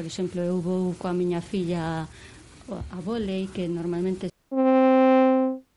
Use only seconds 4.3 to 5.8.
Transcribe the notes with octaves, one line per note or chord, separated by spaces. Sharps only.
C4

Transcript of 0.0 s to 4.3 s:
exemplo, eu vou coa miña filla a volei que normalmente